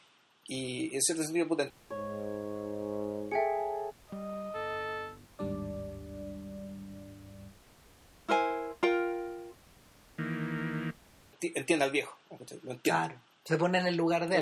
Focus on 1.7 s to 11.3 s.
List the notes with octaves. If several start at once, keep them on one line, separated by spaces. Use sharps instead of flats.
G#2 C#5
G#4 A4 E5 G5 C#7
G3 D#5
G1 A4
A1 D#2 G#2 G3 D4 D5
E4 A#4 C5 G#5
F4 A#4 G5
D#3 E3 A#3